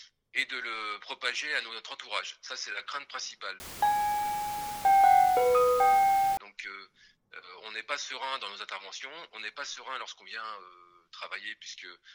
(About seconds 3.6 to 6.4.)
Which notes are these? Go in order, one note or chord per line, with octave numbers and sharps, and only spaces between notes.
G#5
G5
F#5
B4
D#6
G5